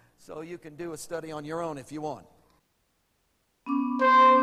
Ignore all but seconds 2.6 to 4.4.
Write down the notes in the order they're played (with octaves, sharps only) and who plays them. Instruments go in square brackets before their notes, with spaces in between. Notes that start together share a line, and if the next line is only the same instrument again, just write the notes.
[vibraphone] B3 C#4 D6
[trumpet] C5